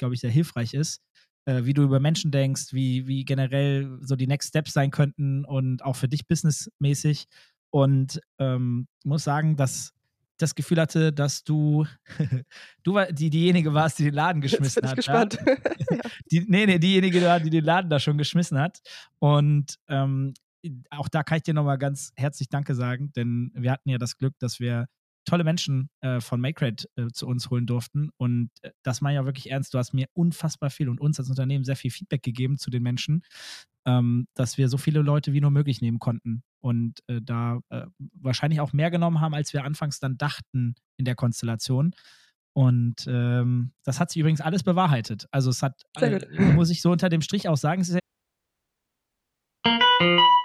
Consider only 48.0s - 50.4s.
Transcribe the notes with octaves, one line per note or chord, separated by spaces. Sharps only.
A#3
B4
F3
B5